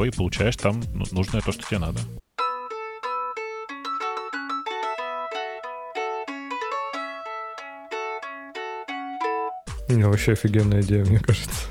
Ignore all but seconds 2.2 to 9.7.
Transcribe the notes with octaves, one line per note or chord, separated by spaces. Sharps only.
B3 E6
A4
B3 E6
A4
C#4
E6
F#4 A4 E6
E6
C#4 F#6
E6
F#4 A4 A5
E5
B3
F#4 A4
B3
F#4 A4
C#4 C#5
B4
A4
C#5
C#4 E5
A4
C#4
F#4 A4
C#4
F#4 A4
C#4 F#5
E4 A4